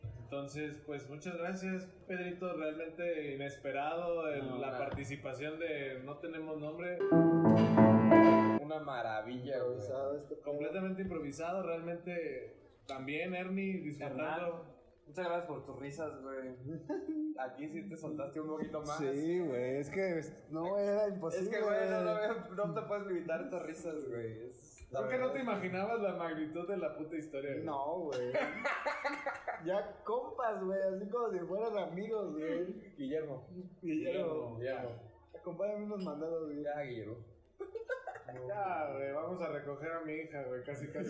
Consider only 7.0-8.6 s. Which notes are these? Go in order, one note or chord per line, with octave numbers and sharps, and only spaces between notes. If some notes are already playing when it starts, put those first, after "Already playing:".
Already playing: G4
E3
A2
A2
E4